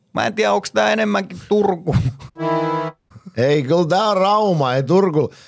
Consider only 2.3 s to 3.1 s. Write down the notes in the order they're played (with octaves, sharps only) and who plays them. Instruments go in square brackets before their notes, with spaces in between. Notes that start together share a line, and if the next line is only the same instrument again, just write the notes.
[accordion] D#3 E3 E4